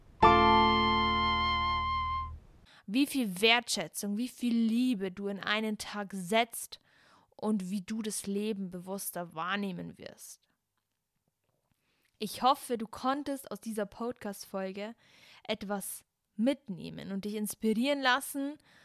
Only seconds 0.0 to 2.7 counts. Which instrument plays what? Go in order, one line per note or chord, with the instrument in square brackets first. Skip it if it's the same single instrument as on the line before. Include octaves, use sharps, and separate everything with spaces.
[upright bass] D#1 A3 [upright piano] F4 A4 [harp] A5 D6 [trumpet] C6